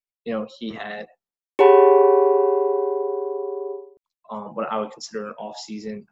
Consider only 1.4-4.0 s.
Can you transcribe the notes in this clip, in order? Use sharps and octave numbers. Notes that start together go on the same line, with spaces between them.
G4 G#4 C#5 F#5 A5 B5